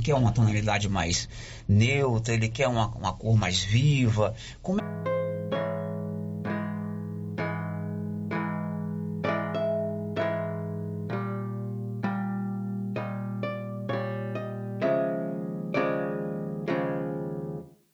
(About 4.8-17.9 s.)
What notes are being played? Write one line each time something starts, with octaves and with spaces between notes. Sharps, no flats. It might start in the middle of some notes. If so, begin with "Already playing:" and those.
Already playing: G#2 E3 G#3
C5
G#2 E3 G#3 C#5
G#2 E3 G#3
G#2 E3 G#3
G#2 E3 G#3
G#2 E3 G#3 D5
E5
G#2 E3 G#3 E5
A#2 G3
A#2 G3
A#2 G3 D#5
D5
A#2 G3 C#5
D#5
D#2 C#3 F3 G#3 E5
D#2 C#3 F3 G#3 D5
D#2 C#3 F3 G#3